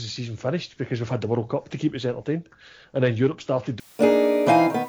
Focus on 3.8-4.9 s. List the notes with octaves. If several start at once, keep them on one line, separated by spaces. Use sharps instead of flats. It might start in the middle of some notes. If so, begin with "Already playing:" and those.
A#3 D4 D#4 G#4
E3 C4 D#4 F5 G#5
D#3 B3